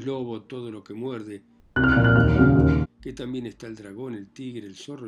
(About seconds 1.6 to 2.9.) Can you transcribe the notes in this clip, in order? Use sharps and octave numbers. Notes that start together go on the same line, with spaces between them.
C2 F#6
F6
F#6
A#2 F3
F#6
D#2 F6
C#3 F#3
D#2